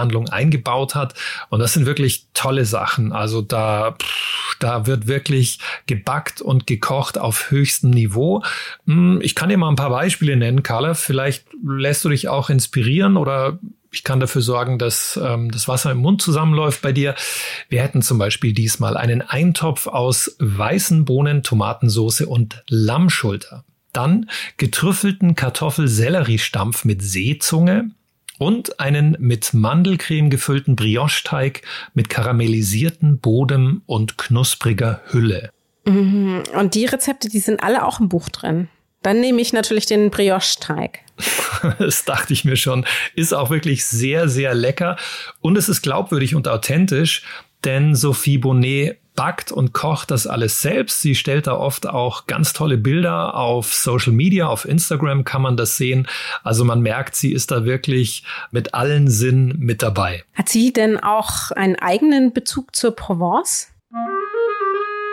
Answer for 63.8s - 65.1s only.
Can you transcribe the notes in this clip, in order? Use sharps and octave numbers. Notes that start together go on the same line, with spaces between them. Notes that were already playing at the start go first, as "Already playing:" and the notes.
A#3
G4
G#4
A#4
G#4
G4
G#4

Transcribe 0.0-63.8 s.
Handlung eingebaut hat. Und das sind wirklich tolle Sachen. Also da, da wird wirklich gebackt und gekocht auf höchstem Niveau. Hm, ich kann dir mal ein paar Beispiele nennen, Carla. Vielleicht lässt du dich auch inspirieren oder ich kann dafür sorgen, dass ähm, das Wasser im Mund zusammenläuft bei dir. Wir hätten zum Beispiel diesmal einen Eintopf aus weißen Bohnen, Tomatensauce und Lammschulter. Dann getrüffelten Kartoffel-Sellerie-Stampf mit Seezunge und einen mit Mandelcreme gefüllten Brioche-Teig mit karamellisierten Boden und knuspriger Hülle. Mhm. Und die Rezepte, die sind alle auch im Buch drin. Dann nehme ich natürlich den Brioche-Teig. das dachte ich mir schon. Ist auch wirklich sehr, sehr lecker. Und es ist glaubwürdig und authentisch, denn Sophie Bonnet backt und kocht das alles selbst. Sie stellt da oft auch ganz tolle Bilder auf Social Media, auf Instagram kann man das sehen. Also man merkt, sie ist da wirklich mit allen Sinnen mit dabei. Hat sie denn auch einen eigenen Bezug zur Provence?